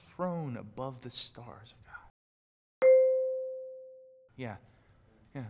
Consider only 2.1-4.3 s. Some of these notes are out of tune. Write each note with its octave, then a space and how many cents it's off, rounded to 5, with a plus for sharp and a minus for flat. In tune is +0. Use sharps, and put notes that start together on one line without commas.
C5 -10